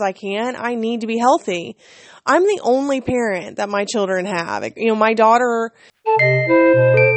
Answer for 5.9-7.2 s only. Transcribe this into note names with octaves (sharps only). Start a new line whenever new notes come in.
A4 A5
C3 D#5 C7
E4 C5
B2
A4 D7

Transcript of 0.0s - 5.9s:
I can, I need to be healthy. I'm the only parent that my children have. You know, my daughter